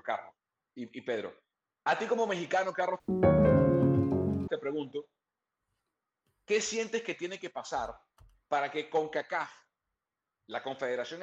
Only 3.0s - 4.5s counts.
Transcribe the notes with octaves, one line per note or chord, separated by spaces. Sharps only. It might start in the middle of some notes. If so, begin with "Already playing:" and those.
F#3
D#2 C#5
G#3
C5
C#3
F3
C#3
C#3
F#2
G#3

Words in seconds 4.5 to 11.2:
te pregunto, ¿qué sientes que tiene que pasar para que CONCACAF, la confederación